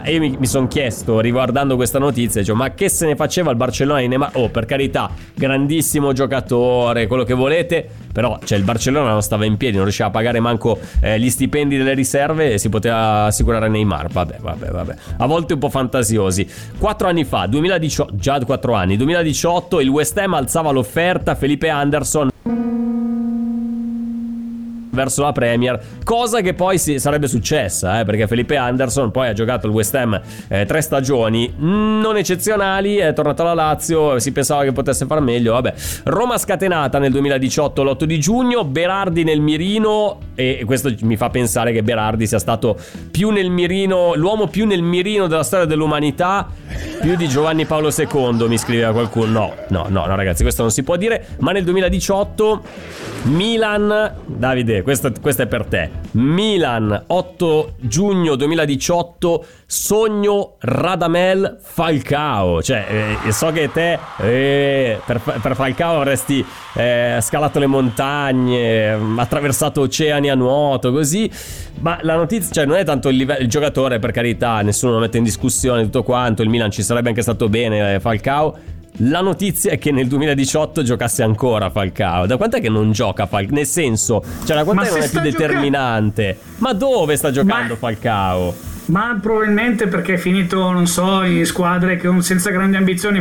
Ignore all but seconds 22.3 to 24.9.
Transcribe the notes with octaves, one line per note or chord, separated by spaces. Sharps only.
A#3 B3